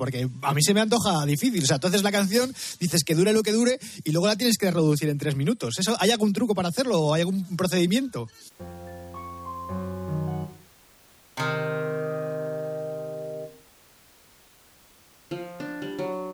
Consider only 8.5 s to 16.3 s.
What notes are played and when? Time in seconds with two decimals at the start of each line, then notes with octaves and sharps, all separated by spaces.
8.59 F2
8.87 A6
9.14 C#6
9.45 C6
9.69 F#2
10.08 D#3
10.27 F#5
11.37 C3 D#3
15.31 F3
15.60 D4
15.82 G3
15.99 F#3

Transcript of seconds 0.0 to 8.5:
Porque a mí se me antoja difícil. O sea, tú haces la canción, dices que dure lo que dure y luego la tienes que reducir en tres minutos. ¿Eso, ¿Hay algún truco para hacerlo o hay algún procedimiento?